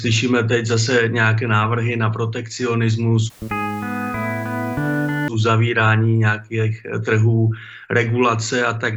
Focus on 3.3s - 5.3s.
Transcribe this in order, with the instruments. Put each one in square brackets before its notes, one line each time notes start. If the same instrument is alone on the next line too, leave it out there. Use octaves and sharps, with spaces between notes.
[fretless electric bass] A2
[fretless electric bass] G#2 [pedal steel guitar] G#4
[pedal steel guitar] B3
[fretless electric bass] A2 [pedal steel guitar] E4
[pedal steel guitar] B3
[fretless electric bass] D3 [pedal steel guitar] D4
[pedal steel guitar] D4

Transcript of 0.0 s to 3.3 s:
slyšíme teď zase nějaké návrhy na protekcionismus,